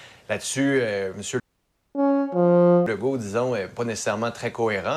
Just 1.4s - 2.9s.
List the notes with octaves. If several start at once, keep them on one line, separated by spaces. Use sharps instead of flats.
C#4
F3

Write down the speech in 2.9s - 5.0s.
Legault, disons, est pas nécessairement très cohérent.